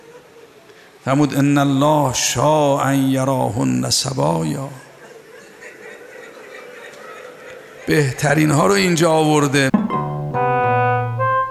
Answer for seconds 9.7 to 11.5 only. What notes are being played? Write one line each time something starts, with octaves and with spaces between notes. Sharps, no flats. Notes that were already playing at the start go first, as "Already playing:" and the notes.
G#3 A3
D2 C6
C3 B3
A#2
C5